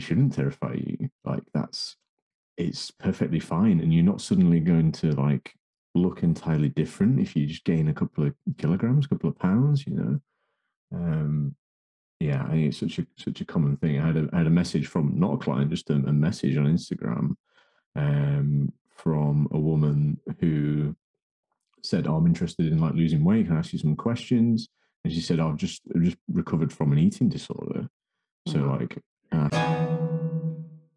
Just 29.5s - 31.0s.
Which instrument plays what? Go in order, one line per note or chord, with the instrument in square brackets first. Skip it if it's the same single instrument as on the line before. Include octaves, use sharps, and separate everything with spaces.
[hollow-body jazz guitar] D#3 E3 B3 D#5 F#5 G#5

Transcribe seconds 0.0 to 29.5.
shouldn't terrify you. Like that's it's perfectly fine, and you're not suddenly going to like look entirely different if you just gain a couple of kilograms, a couple of pounds. You know, um, yeah, I think it's such a such a common thing. I had a I had a message from not a client, just a, a message on Instagram um, from a woman who said, oh, "I'm interested in like losing weight. Can I ask you some questions?" And she said, oh, "I've just I've just recovered from an eating disorder." So mm-hmm. like, I